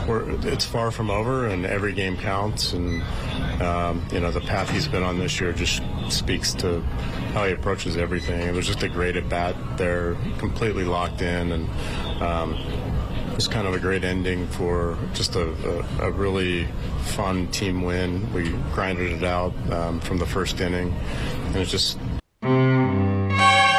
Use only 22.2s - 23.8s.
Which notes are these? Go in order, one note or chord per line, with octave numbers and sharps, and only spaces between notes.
C3
G2
C#5 G5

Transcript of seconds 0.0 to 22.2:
it's far from over, and every game counts. And, um, you know, the path he's been on this year just speaks to how he approaches everything. It was just a great at bat. They're completely locked in, and, um, it's kind of a great ending for just a, a, a, really fun team win. We grinded it out um, from the first inning, and it just